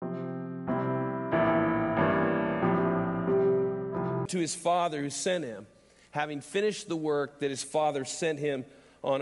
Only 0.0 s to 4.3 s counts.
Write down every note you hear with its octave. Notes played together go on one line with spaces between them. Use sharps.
C3 F3 C4
C2 C3 G3 C4 E4
A#1 A2 E3 A#3 E4
A1 G2 E3 A#3
A#1 A2 F3 C4 G4
C3 G3 C4 G4
C2 C3 F3 A3 E4